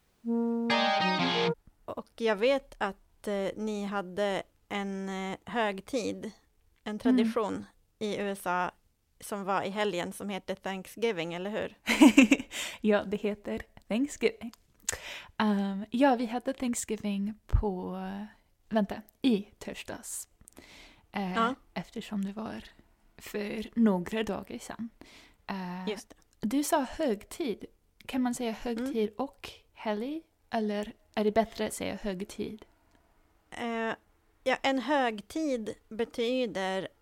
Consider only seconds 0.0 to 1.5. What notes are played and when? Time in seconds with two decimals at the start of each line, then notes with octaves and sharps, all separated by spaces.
0.25 A#3
0.70 G#4 D5 D#5 G5 A#5
1.01 F#3 D#4
1.19 F3 C4 G#4
1.34 A#4